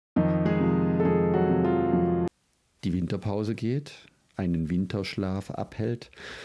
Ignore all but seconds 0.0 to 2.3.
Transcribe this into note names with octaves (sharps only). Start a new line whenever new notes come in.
F2 D#3 D#4
G#3 G#4
C3 F3
A4
F2 G#3 G#4
F#3 F#4
C3 F3
F3 F4
F2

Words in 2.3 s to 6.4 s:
die Winterpause geht, einen Winterschlaf abhält